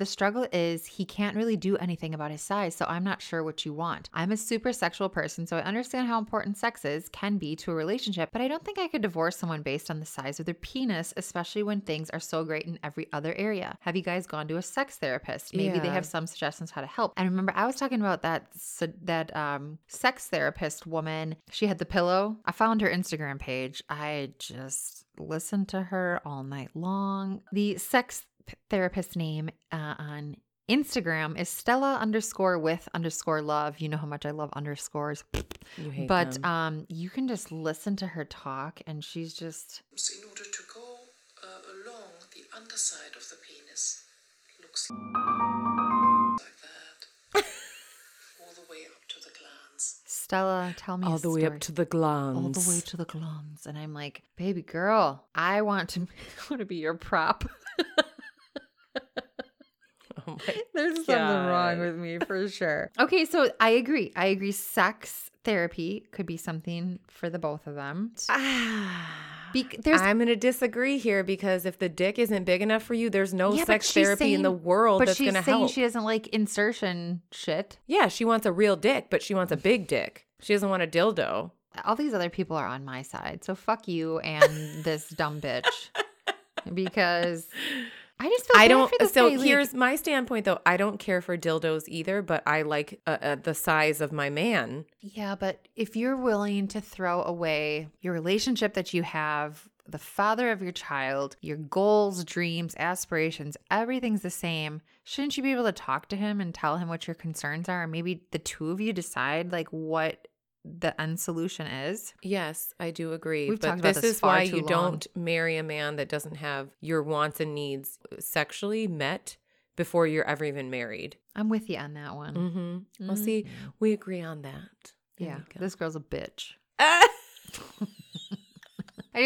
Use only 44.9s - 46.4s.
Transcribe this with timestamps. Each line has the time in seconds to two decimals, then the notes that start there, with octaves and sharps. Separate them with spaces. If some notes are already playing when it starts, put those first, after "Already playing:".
Already playing: D6
45.15 D#6
45.27 D6
45.40 A#5
45.65 D6
45.78 D#6
45.90 C6
46.03 C6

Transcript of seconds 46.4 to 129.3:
like that. All the way up to the glands. Stella. Tell me a all the way up to the glands. all the way to the glands. And I'm like, baby girl, I want to, I want to be your prop. Oh my There's something wrong with me for sure. Okay, so I agree. I agree. Sex therapy could be something for the both of them. Be- I'm going to disagree here because if the dick isn't big enough for you, there's no Yeah, sex she's therapy in the world but that's she's going to saying help. she doesn't like insertion shit. yeah, she wants a real dick, but she wants a big dick. She doesn't want a dildo. All these other people are on my side. So fuck you and this dumb bitch. because I just feel I bad don't. For this So guy, like- here's my standpoint, though. I don't care for dildos either, but I like uh, uh, the size of my man. Yeah, but if you're willing to throw away your relationship that you have, the father of your child, your goals, dreams, aspirations, everything's the same, shouldn't you be able to talk to him and tell him what your concerns are? And maybe the two of you decide like what the end solution is. Yes, I do agree. We've but talked about this this is why you long. don't marry a man that doesn't have your wants and needs sexually met before you're ever even married. I'm with you on that one. Mm-hmm. Well, see, we agree on that. There Yeah, this girl's a bitch. I